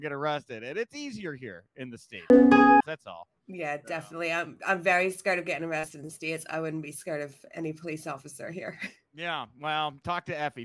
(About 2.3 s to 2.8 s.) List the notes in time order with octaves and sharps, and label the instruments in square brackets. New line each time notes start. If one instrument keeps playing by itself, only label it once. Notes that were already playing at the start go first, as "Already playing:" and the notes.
Already playing: [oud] B3 [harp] C#4
[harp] G#4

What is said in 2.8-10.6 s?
That's all. Yeah, definitely. I'm I'm very scared of getting arrested in the States. I wouldn't be scared of any police officer here. Yeah, well, talk to Effie.